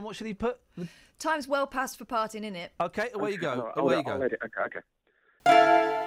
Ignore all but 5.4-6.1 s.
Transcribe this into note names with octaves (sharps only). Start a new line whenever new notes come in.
E4 A4 F5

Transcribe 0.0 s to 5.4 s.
What should he put? Time's well past for parting, innit? Okay. Away you go. I'll- Away you I'll go. let Okay, okay.